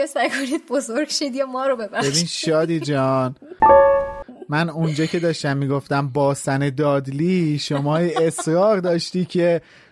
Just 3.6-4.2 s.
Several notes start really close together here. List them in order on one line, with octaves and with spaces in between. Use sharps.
A5 D6 C#5